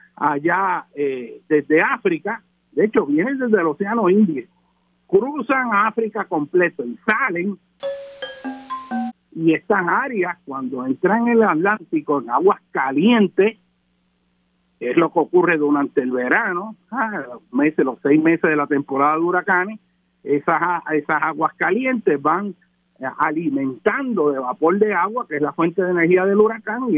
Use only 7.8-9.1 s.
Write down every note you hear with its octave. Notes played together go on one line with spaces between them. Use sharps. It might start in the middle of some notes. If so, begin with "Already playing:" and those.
C#5
C5
C4
C6
A#3